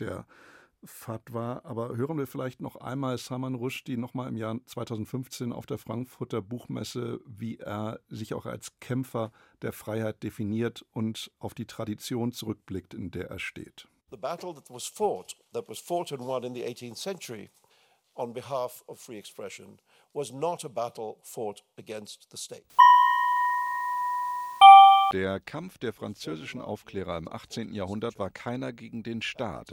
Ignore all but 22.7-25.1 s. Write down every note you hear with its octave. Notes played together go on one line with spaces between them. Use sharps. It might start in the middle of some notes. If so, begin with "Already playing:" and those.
B5 C6 A#6
G5 D6 G7